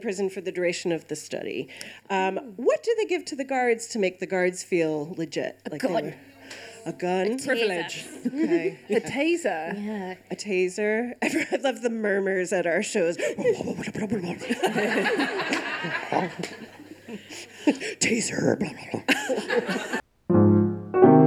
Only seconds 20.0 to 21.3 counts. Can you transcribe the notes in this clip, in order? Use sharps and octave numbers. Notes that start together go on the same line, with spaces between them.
G#2 F3
F#4
C3 D#3 G4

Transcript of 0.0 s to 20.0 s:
prison for the duration of the study. Um, what did they give to the guards to make the guards feel legit? Like they gun. A gun. Privilege. Okay. The taser. Yeah. A taser. I love the murmurs at our shows. taser.